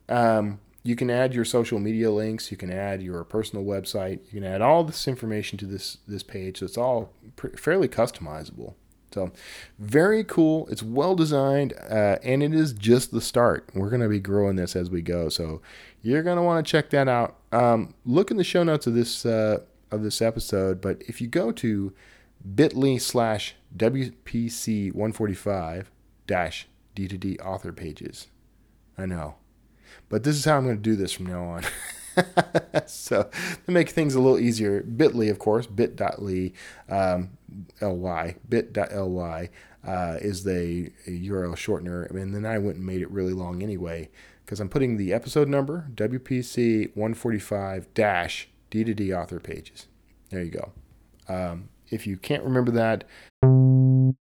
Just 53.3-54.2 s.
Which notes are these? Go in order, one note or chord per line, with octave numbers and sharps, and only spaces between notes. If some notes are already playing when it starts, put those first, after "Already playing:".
C3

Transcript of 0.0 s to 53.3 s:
Um, you can add your social media links. You can add your personal website. You can add all this information to this this page. So it's all pr- fairly customizable. So, very cool. It's well designed, uh, and it is just the start. We're going to be growing this as we go. So, you're going to want to check that out. Um, look in the show notes of this uh, of this episode. But if you go to bit.ly slash WPC 145 dash D2D author pages, I know, but this is how I'm going to do this from now on. so to make things a little easier, bit.ly, of course, bit.ly, um, ly, bit.ly uh, is the URL shortener. And then I went and made it really long anyway because I'm putting the episode number, WPC 145 dash D2D author pages. There you go. Um, if you can't remember that,